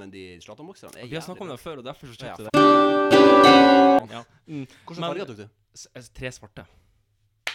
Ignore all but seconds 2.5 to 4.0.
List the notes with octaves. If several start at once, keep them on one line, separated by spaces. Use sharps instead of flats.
D4 G4
C#4 D4 G4 B4
C#4 C5 F#5 B5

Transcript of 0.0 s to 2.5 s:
men de Zlatan-bokserne er Vi har snakka om det før, og derfor så kjøpte jeg